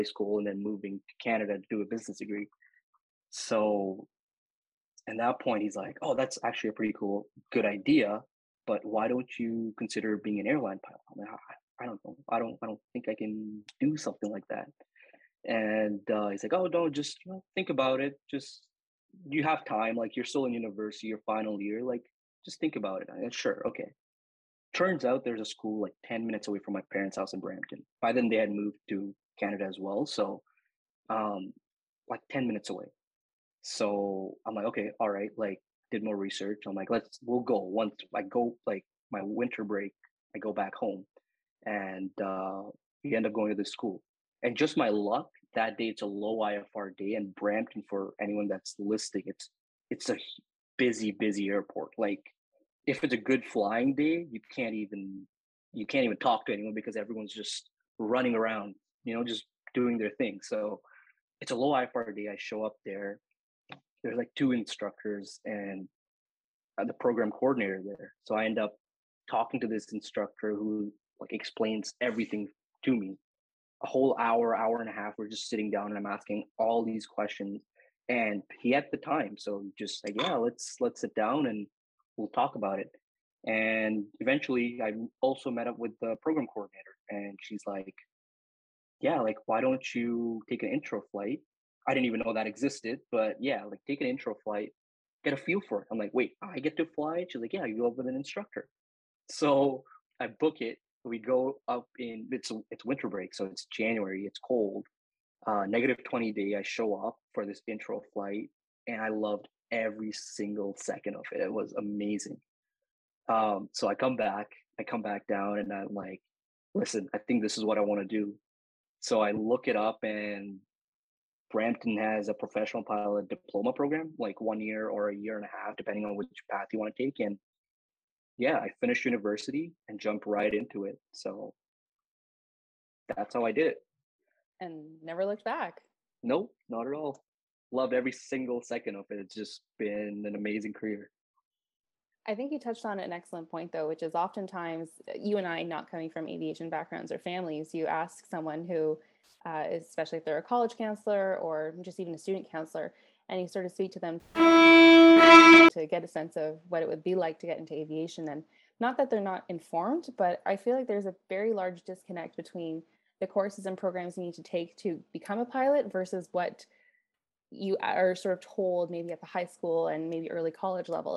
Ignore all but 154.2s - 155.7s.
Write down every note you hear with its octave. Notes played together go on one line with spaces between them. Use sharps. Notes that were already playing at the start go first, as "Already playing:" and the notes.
E4
E4